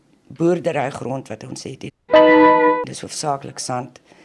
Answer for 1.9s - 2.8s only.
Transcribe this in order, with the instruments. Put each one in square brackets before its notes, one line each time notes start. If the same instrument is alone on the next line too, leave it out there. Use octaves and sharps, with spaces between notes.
[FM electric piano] D#4 A5 B5 [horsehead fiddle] B4